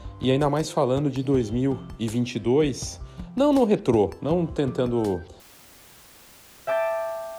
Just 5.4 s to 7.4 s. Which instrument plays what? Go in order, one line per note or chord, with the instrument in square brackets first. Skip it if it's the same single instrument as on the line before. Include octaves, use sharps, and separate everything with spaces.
[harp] E5 G5 A5 D6 G6 A6